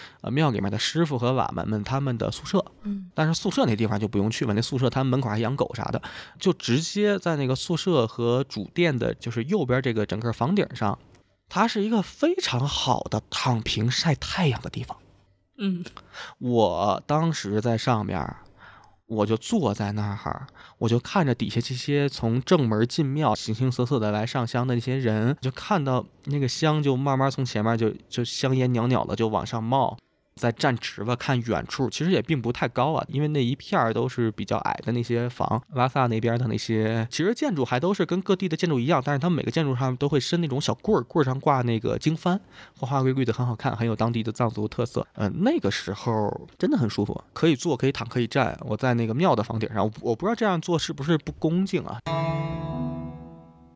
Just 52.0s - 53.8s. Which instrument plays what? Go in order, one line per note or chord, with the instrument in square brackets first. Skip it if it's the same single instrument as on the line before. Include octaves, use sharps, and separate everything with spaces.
[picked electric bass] D3 [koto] E3
[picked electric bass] D2
D2
B3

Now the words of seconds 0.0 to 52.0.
呃庙里面的师傅和瓦门们他们的宿舍，嗯，但是宿舍那地方就不用去了，那宿舍他们门口还养狗啥的，就直接在那个宿舍和主殿的就是右边这个整个房顶上。它是一个非常好的躺平晒太阳的地方。嗯，我当时在上面，我就坐在那儿，我就看着底下这些从正门进庙、形形色色的来上香的那些人，就看到那个香就慢慢从前面就就香烟袅袅的就往上冒。在站直吧，看远处，其实也并不太高啊，因为那一片儿都是比较矮的那些房。拉萨那边的那些，其实建筑还都是跟各地的建筑一样，但是他们每个建筑上都会伸那种小棍儿，棍儿上挂那个经幡，花花绿绿的，很好看，很有当地的藏族特色。嗯，那个时候真的很舒服，可以坐，可以躺，可以站。我在那个庙的房顶上，我不知道这样做是不是不恭敬啊？